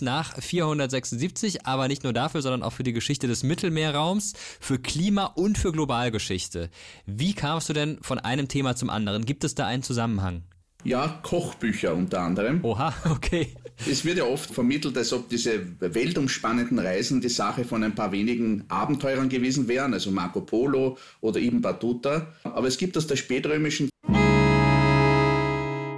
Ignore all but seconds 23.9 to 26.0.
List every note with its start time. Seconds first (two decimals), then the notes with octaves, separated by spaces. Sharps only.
24.08 C#2 C#3 G3 A3 D#4 E4 G#4